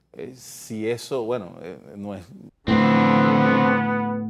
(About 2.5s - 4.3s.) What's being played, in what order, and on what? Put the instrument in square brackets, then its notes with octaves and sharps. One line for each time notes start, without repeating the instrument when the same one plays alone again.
[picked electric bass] A2 [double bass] D3 F3 [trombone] B3 [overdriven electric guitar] C4 D4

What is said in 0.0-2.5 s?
Eh, si eso, bueno, eh, no es